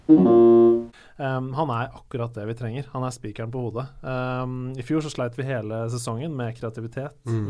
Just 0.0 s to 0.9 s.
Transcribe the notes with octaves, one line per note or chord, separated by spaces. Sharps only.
D#3
F#2
A#2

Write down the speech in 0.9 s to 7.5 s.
Um, han er akkurat det vi trenger. Han er spikeren på hodet. Um, I fjor så sleit vi hele sesongen med kreativitet, Mm.